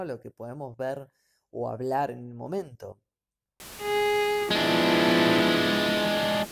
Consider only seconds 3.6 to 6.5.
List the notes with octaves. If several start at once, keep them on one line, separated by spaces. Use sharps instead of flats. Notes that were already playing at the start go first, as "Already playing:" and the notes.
G#4
F3 G#3 B3 D4 E4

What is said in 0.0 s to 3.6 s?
Lo que podemos ver o hablar en el momento.